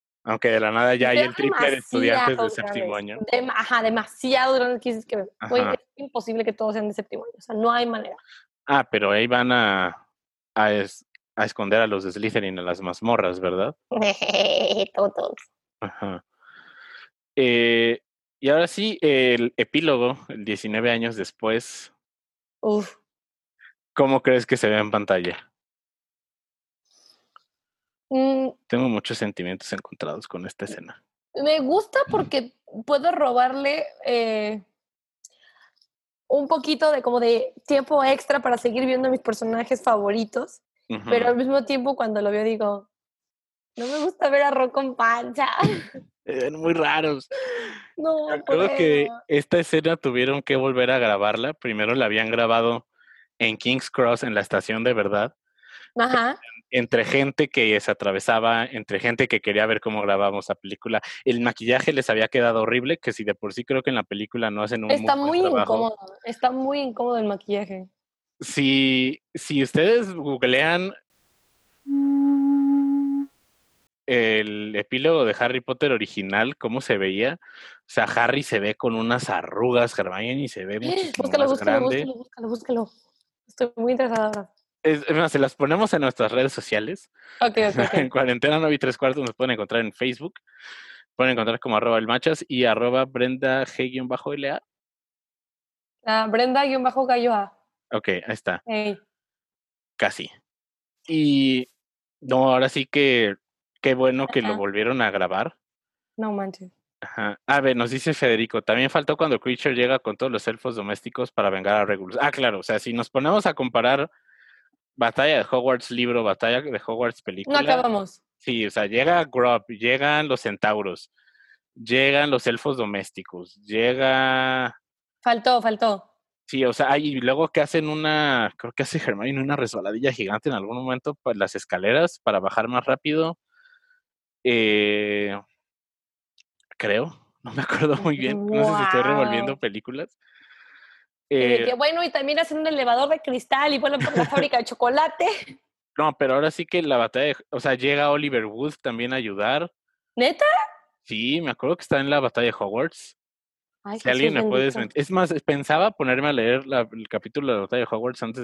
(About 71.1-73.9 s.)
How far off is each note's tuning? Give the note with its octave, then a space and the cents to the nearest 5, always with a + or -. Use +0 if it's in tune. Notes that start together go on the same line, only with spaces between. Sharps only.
C#4 +15